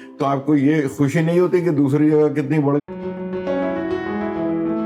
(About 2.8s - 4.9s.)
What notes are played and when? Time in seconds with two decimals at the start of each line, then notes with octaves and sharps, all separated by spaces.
2.88 F#3
3.03 F#3
3.17 F#3
3.33 F#3
3.47 C#4
3.62 E4
3.76 F#4
3.91 F#4
4.06 G#3
4.21 E4
4.36 E3
4.49 E4
4.65 A3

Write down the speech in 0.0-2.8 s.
تو آپ کو یہ خوشی نہیں ہوتی کہ دوسری جگہ کتنی بڑھ